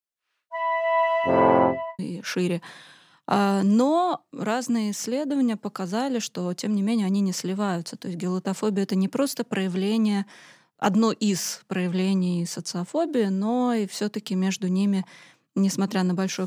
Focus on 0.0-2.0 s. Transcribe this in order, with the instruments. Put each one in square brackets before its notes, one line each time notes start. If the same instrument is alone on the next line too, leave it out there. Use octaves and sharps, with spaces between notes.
[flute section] E5 B5
[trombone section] F2 A2 C3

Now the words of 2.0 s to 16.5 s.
и шире. А, но разные исследования показали, что, тем не менее, они не сливаются. То есть гелотофобия— это не просто проявление, одно из проявлений социофобии, но и все таки между ними несмотря на большое